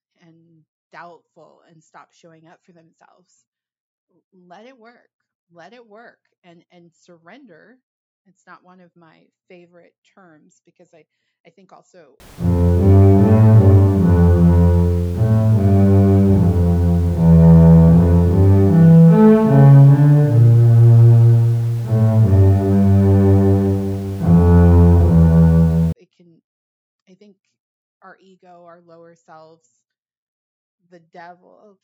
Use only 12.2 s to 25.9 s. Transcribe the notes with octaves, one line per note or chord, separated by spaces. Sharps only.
F2
G2
A2
G2
F2
F2
A2
G2
F2
E2
F2
G2
E3
A3
C#3
D3
A#2
A2
G2
F2
E2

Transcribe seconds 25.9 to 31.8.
it can I think our ego, our lower selves the devil